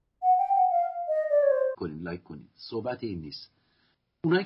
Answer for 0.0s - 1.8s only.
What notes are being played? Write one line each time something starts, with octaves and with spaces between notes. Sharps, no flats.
F#5
G5
F#5
F5
D#5
D5
C#5
C5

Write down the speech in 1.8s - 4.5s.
کنین لایک کنین صحبت این نیست. اونایی